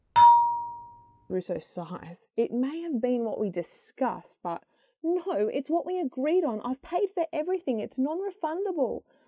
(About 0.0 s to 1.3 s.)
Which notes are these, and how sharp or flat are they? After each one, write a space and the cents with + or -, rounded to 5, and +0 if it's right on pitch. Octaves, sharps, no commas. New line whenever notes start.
A#5 +30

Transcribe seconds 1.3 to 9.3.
Russo sighs. It may have been what we discussed, but no, it's what we agreed on. I've paid for everything. It's non refundable.